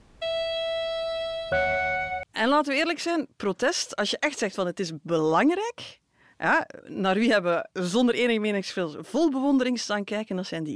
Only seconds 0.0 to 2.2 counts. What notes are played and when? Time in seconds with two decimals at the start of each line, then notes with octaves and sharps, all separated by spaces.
0.22 E5
1.52 D#2 C#5 F#5 F#6